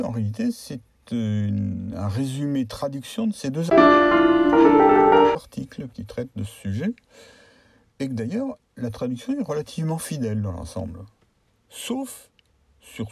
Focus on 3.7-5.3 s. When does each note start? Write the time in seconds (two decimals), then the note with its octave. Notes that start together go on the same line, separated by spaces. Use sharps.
3.71 E4 G4
3.78 D4 F4
4.11 E4 F4
4.45 D4
4.53 E4 A#4
4.64 D4 A4
4.79 G4
4.89 A4
4.96 G4
5.12 D4 A#4